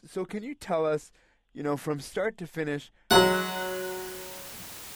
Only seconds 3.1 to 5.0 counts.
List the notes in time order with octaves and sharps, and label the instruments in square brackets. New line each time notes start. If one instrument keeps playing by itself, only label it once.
[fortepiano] F#3 G#3 [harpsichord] F#5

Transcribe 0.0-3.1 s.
So can you tell us, you know, from start to finish,